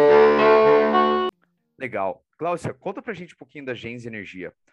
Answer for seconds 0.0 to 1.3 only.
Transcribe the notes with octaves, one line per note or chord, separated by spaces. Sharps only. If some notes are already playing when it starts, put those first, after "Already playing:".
Already playing: D3
D2
A3
D2
F#4